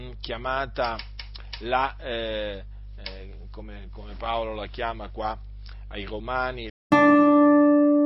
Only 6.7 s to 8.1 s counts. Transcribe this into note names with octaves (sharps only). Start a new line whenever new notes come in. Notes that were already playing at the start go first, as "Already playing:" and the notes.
D4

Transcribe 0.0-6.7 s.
mm, chiamata la, eh, eh, come, come Paolo la chiama qua ai Romani,